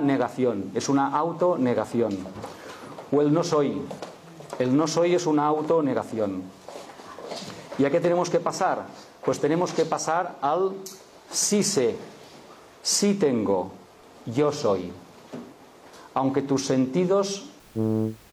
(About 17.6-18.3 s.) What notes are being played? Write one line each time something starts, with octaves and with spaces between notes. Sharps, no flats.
A2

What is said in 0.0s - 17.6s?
negación, es una autonegación. O el no soy. El no soy es una autonegación. ¿Y a qué tenemos que pasar? Pues tenemos que pasar al sí sé, sí tengo, yo soy. Aunque tus sentidos